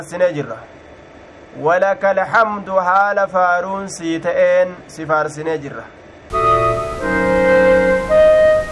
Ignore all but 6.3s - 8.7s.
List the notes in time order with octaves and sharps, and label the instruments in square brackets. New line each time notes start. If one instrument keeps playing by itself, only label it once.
[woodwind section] A#2 F#4 A4 E5 D#6
F#3 C#4 D#4 A#4 C5
D#5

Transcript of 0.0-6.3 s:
سنجرة ولك الحمد حال فارون سيتئين سفار سنجرة